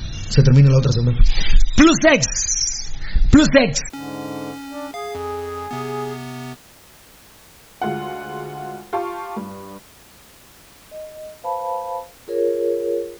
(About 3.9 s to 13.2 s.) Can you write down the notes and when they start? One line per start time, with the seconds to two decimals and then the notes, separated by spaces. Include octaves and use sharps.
3.93 G#2 D3 C#4
4.71 D4
4.94 G#4 F5
5.15 F2
5.71 C3 B3
7.82 D2 G#3 F4 F#5
8.93 F4 G4 F5 A5 C#6
9.36 G2
10.91 D#5
11.43 B4 C5 F5 A5 B5
12.28 F4 G#4 A#4 C#5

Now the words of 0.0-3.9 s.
Se termina la otra semana. Plus X. Plus X.